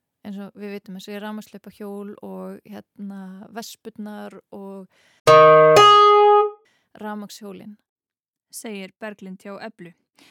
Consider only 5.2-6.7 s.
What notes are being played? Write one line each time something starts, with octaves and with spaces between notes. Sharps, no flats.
D#3
G#4